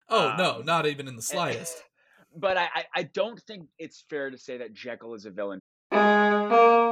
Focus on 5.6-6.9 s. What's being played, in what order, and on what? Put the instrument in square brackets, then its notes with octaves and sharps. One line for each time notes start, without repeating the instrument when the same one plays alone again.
[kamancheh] G#3
A#3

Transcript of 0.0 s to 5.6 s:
Oh no, Um, not even in the and- slightest. but I, I, I don't think it's fair to say that Jekyll is a villain